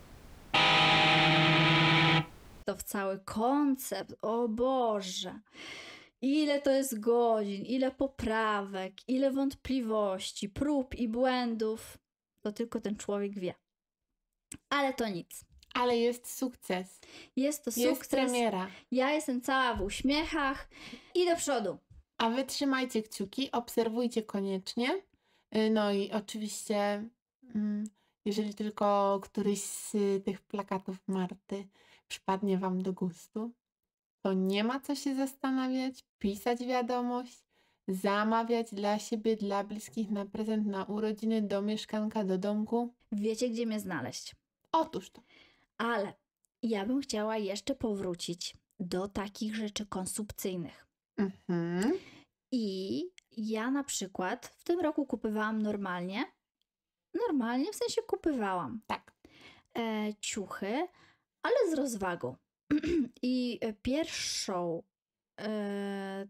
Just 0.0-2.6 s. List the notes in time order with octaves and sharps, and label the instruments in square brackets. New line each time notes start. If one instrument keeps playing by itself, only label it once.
[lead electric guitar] D#3 E3